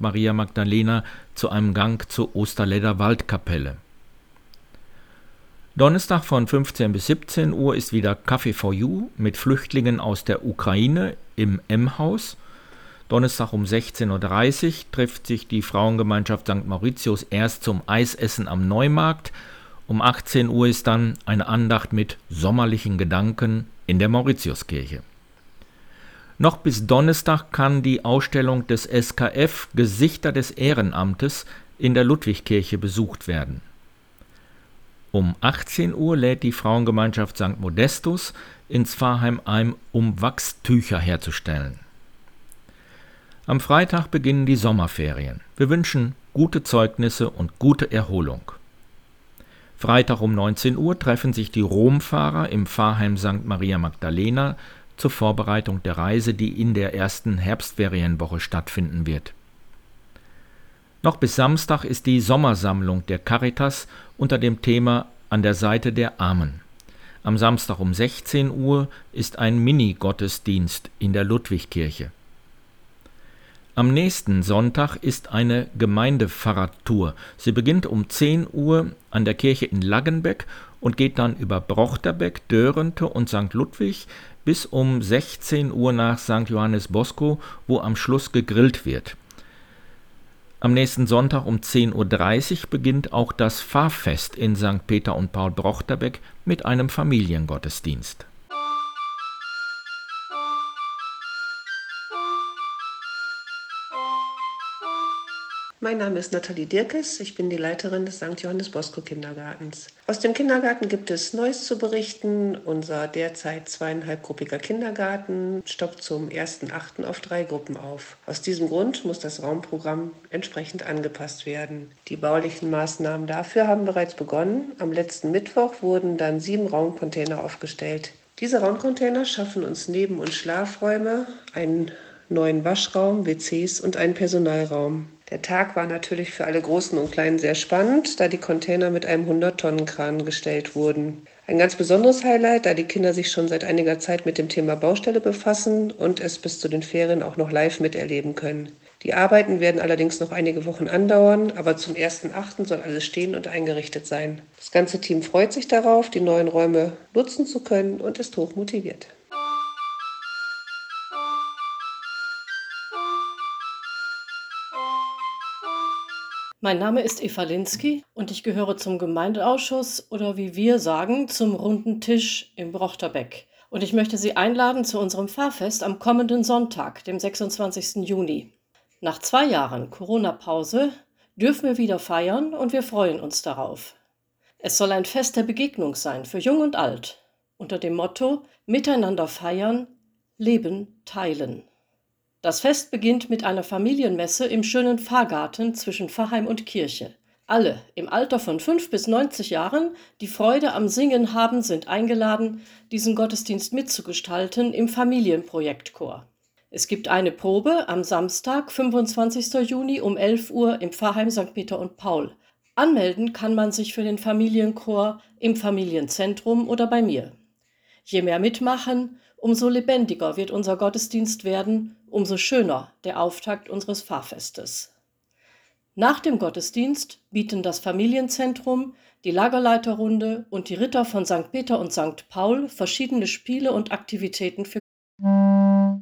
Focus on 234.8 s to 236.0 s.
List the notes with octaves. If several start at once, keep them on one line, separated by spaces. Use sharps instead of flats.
G3